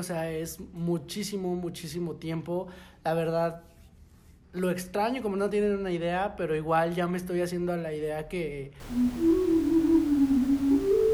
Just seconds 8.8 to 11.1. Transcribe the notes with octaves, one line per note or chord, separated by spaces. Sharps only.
B3
E4
F#4
E4
D4
E4
D4
E4
D4
C#4
C#4
B3
C#4
C#4
G4
A4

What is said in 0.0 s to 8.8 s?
sea, es muchísimo, muchísimo tiempo. La verdad, lo extraño como no tienen una idea, pero igual ya me estoy haciendo a la idea que